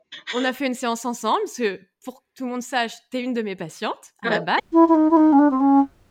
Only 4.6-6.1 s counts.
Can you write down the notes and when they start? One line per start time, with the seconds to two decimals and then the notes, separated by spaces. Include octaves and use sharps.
4.73 E4
4.88 E4
4.94 D#4
5.10 E4
5.16 D#4
5.32 C#4
5.38 D4
5.50 C4
5.60 C#4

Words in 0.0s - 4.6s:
On a fait une séance ensemble, parce que pour que tout le monde sache, tu es une de mes patientes, à la base.